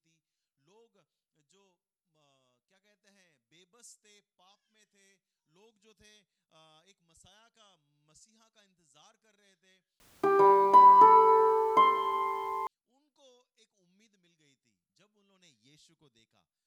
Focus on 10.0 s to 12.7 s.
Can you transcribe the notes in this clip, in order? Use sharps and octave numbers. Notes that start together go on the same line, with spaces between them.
G4
G3
B5
A4
C6